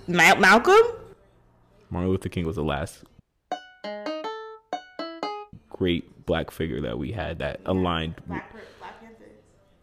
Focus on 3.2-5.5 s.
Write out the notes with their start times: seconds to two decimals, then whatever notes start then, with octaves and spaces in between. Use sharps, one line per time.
3.52 F#5
3.84 G#3
4.06 D#4
4.24 A4
4.73 F#5
4.99 E4
5.23 G#4